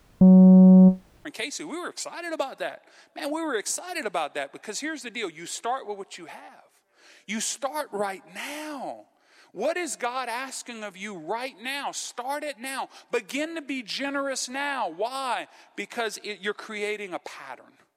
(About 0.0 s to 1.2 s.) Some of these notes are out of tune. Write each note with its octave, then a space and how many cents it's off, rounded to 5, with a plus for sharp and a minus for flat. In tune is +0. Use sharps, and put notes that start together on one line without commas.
F#3 +10